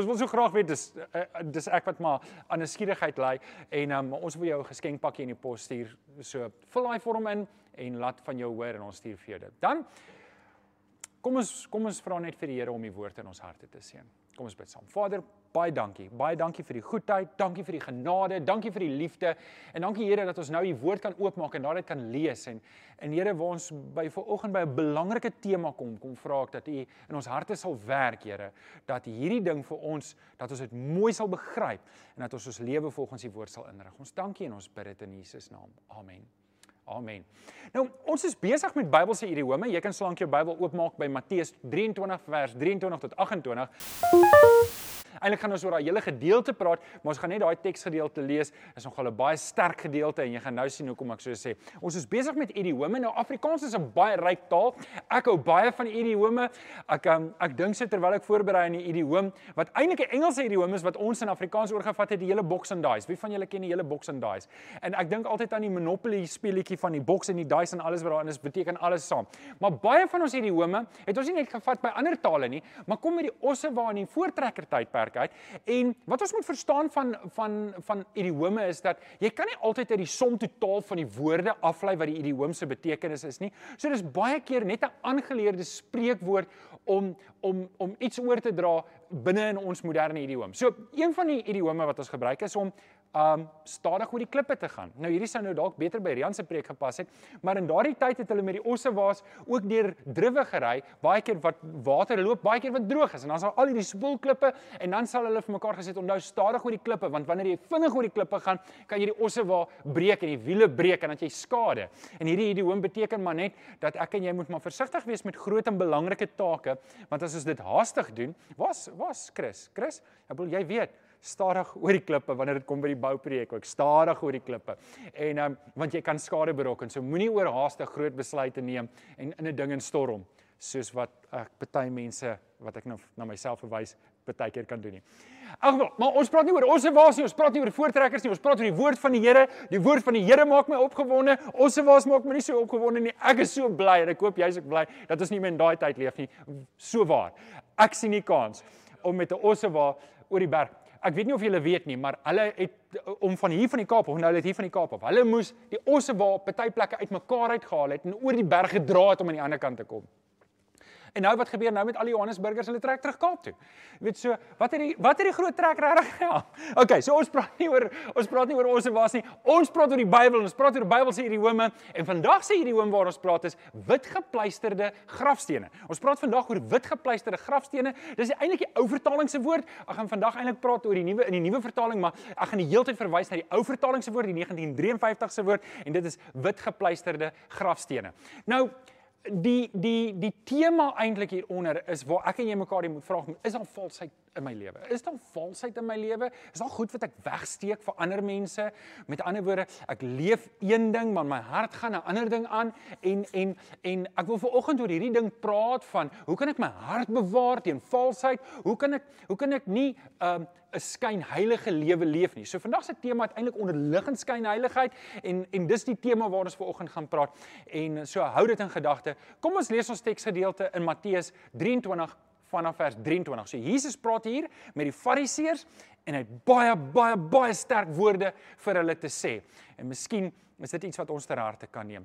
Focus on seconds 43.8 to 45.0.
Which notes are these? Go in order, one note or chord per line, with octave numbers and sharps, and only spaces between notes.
F5
F4
G#5
D5
A#4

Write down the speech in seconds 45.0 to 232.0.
Eintlik gaan ons oor daai hele gedeelte praat, maar ons gaan net daai teksgedeelte lees. Dit is nogal 'n baie sterk gedeelte en jy gaan nou sien hoekom ek so sê. Ons is besig met idiome. Nou Afrikaans is 'n baie ryk taal. Ek hou baie van idiome. Ek um, ek dink sit terwyl ek voorberei aan die idioom wat eintlik 'n Engelse idioom is wat ons in Afrikaans oorgevat het, die hele boks en dice. Wie van julle ken die hele boks en dice? En ek dink altyd aan die Monopoly speletjie van die boks en die dice en alles alles wat daarin is beteken alles saam. Maar baie van ons idiome het ons nie net gevat by ander tale nie, maar kom met die Ossewa in die voortrekker tydperk uit. En wat ons moet verstaan van van van idiome is dat jy kan nie altyd uit die som totaal van die woorde aflei wat die idioom se betekenis is nie. So dis baie keer net 'n aangeleerde spreekwoord om om om iets oor te dra binne in ons moderne idioom. So een van die idiome wat ons gebruik is om um stadig oor die klippe te gaan. Nou hierdie sou nou dalk beter by Rian se preek gepas het, maar in daardie tyd het hulle met die osse waas ook deur druwe gery, baie keer wat water loop, baie keer wat droog is en dan sal al hierdie spoelklippe en dan sal hulle vir mekaar gesê onthou stadig oor die klippe want wanneer jy vinnig oor die klippe gaan, kan jy die osse wa breek en die wiele breek en dan jy skade. En hierdie idioom beteken maar net dat ek en jy moet maar versigtig wees met groot en belangrike take, want as ons dit haastig doen, was was Chris, Chris, ek bedoel jy weet stadig oor die klippe wanneer dit kom by die bouprojek ook stadig oor die klippe. En um, want jy kan skade berokken. So moenie oorhaastig groot besluite neem en in 'n ding instorm soos wat ek baie mense wat ek nou na myself verwys baie keer kan doen nie. Ag wel, maar ons praat nie oor ons was nie, ons praat nie oor voortrekkers nie, ons praat oor die woord van die Here. Die woord van die Here maak my opgewonde. Ons was maak my nie so opgewonde nie. Ek is so bly en ek hoop jy's ook bly dat ons nie meer in daai tyd leef nie. So waar. Ek sien nie kans om met 'n osse waar oor die berg ek weet nie of julle weet nie, maar hulle het om van hier van die Kaap of nou hulle het hier van die Kaap af. Hulle moes die osse waar party plekke uitmekaar uitgehaal het en oor die berg gedra het om aan die ander kant te kom. En nou wat gebeur nou met al die Johannesburgers? Hulle trek terug Kaap toe. Jy weet so, wat het die wat het die groot trek regtig? Ja. Okay, so ons praat nie oor ons praat nie oor ons was nie. Ons praat oor die Bybel. Ons praat oor die Bybel se idiome en vandag se idiome waar ons praat is wit gepleisterde grafstene. Ons praat vandag oor wit gepleisterde grafstene. Dis eintlik die ou vertaling se woord. Ek gaan vandag eintlik praat oor die nuwe in die nuwe vertaling, maar ek gaan die hele tyd verwys na die ou vertaling se woord, die 1953 se woord en dit is wit gepleisterde grafstene. Nou die die die tema eintlik hieronder is waar ek en jy mekaar moet vra, is daar valsheid in my lewe? Is daar valsheid in my lewe? Is daar goed wat ek wegsteek vir ander mense? Met ander woorde, ek leef een ding, maar my hart gaan 'n ander ding aan en en en ek wil vanoggend oor hierdie ding praat van hoe kan ek my hart bewaar teen valsheid? Hoe kan ek hoe kan ek nie 'n um, 'n skynheilige lewe leef nie. So vandag se tema is eintlik onderliggend skynheiligheid en en dis die tema waar ons vanoggend gaan praat. En so hou dit in gedagte. Kom ons lees ons teksgedeelte in Matteus 23 vanaf vers 23. So Jesus praat hier met die Fariseërs en hy het baie baie baie sterk woorde vir hulle te sê. En miskien is dit iets wat ons ter harte kan neem.